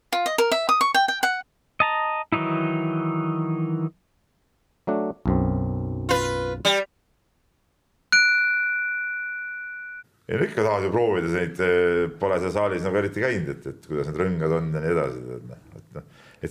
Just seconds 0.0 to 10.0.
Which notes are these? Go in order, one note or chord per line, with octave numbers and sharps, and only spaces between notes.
F4
D#5
A#4
E5
D#6
C#6
G5
G5
F#5
D#5 A5 A#5
D#3 E3 F#3 D#4 E4
F#3 A3 D4
B1 F#2 C4
F4 B4
G3
F#6 D7